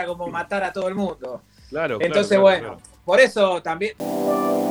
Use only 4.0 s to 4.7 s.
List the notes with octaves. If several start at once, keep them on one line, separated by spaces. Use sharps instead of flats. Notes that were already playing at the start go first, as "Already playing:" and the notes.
Already playing: C3 E3 G3 B3 D4
D5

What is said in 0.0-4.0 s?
como matar a todo el mundo. Claro, Entonces, claro, bueno, claro. por eso también,